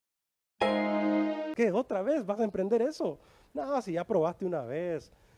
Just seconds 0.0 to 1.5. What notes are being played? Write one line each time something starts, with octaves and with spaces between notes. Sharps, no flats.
G#3 D#4 F4 A#4 C5 E5 G#5 C7